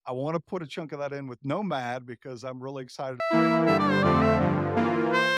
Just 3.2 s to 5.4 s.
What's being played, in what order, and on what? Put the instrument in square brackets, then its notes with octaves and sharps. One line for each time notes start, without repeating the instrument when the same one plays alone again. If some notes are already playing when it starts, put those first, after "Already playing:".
Already playing: [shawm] E5
[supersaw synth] E3 A#3 E4
[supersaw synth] G2 D3 G3 [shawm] E5
[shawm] D5
C5
[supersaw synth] F2 D3 F3 A3 C4 [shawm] D5
[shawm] E5
[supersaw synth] G2 D3 F3
E3 A#3 F4
[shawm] C5